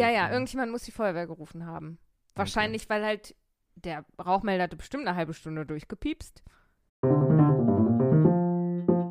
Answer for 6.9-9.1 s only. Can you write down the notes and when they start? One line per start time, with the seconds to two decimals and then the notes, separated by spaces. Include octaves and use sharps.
7.03 C3
7.10 D3
7.21 C3
7.30 D#3
7.39 D3
7.48 C3
7.58 A#2
7.68 G2
7.77 A2
7.86 A#2
7.99 C3
8.12 D#3
8.25 F3
8.88 F3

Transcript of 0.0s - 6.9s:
ja, ja, irgendjemand muss die Feuerwehr gerufen haben. Wahrscheinlich, weil halt der Rauchmelder hatte bestimmt eine halbe Stunde durchgepiepst.